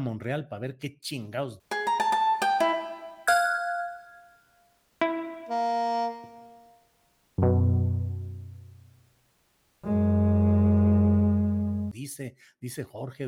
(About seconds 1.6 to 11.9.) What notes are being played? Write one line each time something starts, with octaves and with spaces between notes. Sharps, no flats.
G#4
A#5
A5
A5
G5
E4
F5 F6 F#6 G#6
E4
A#3
F#2 B2
F#2 G#3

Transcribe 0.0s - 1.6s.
a Monreal para ver qué chingados